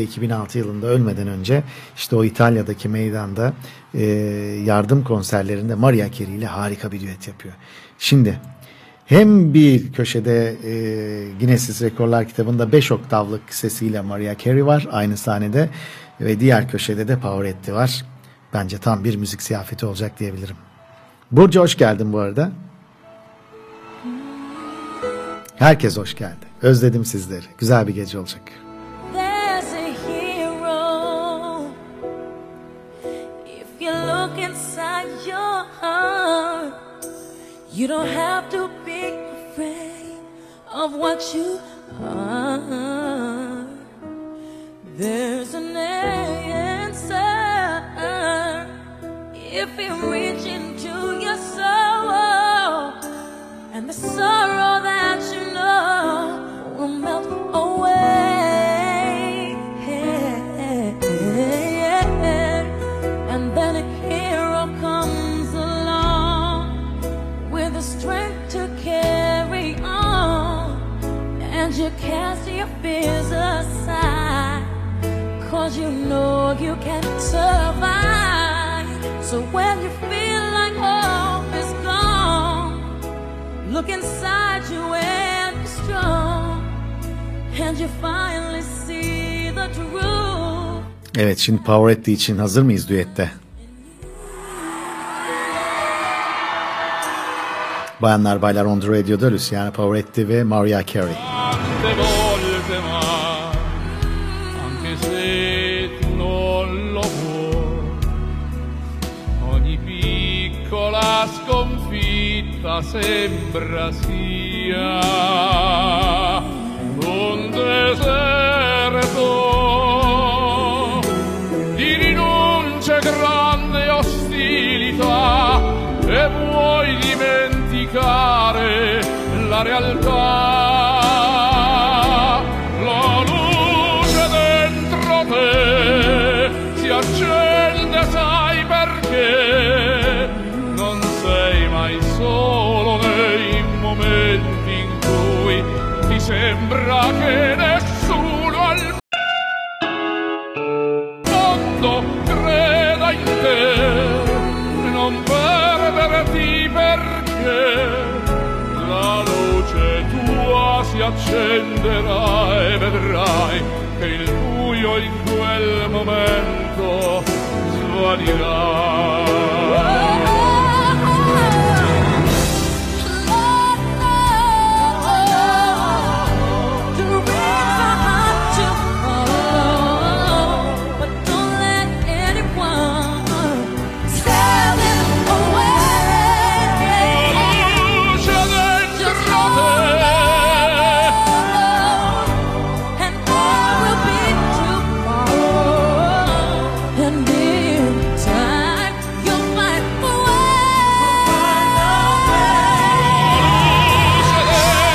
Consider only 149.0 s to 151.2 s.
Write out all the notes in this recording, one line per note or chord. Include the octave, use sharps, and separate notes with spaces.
F5 F#5
E4 G#4 C#5 F#5
D3 A4